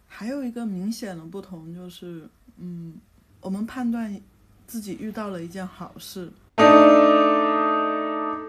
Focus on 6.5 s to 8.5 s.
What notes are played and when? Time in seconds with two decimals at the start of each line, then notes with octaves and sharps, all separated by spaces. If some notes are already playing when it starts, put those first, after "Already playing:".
6.58 A3 D4 D#4 A4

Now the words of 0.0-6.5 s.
还有一个明显的不同就是，嗯，我们判断自己遇到了一件好事，